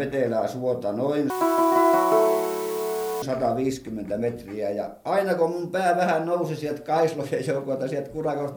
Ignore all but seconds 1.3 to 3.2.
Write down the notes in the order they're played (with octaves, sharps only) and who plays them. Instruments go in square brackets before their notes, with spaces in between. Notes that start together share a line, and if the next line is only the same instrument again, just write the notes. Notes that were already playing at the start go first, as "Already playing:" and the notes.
Already playing: [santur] F#4 B4
E4
E4
E4 F#4
F#3 F#4
A3 A4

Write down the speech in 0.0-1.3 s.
vetelää suota noin